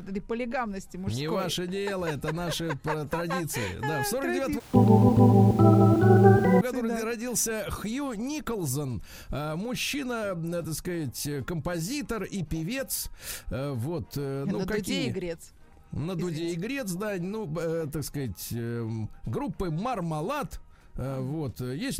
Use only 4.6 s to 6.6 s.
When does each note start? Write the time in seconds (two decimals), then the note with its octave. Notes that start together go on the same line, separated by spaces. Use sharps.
4.74 A2 G3 B3
4.88 A3
5.02 B3
5.17 A2 G3 B3
5.59 A2 G3 E4
5.81 E4
6.01 A2 G3 F#4
6.24 G4
6.44 F#3 B4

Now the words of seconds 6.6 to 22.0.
году да. родился Хью Николсон. А, Мужчина, э, так сказать, э, композитор и певец. Э, Вот, э, ну На дуде какие... и грец. На дуде и грец, да, ну, э, так сказать, эм, группы Мармалад. Э, Вот, э, есть